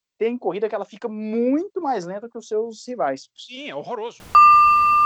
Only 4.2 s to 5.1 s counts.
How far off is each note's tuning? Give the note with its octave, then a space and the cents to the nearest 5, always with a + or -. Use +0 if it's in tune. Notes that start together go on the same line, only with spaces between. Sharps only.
D6 +30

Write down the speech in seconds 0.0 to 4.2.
Tem corrida que ela fica muito mais lenta que os seus rivais. Sim, é horroroso.